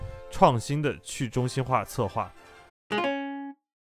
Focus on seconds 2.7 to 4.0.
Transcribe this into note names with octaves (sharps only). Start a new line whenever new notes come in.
G#3
F4
C#4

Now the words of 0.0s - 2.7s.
创新的去中心化策划。